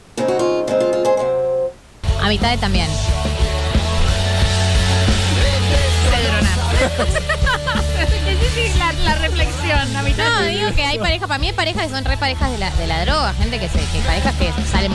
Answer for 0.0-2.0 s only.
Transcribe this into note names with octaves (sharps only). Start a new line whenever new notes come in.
C#3 G#3 C4 D#4 F4
F#4
F4
C#3 G#3 C4 D#4 F4
F4
F4
G#4 C5
C3 F#3 C4 C5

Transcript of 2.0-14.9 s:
Amistades también. La, la reflexión, a mitad No, digo que hay parejas, para mí hay parejas que son re parejas de la, de la droga, gente que se, que parejas que salen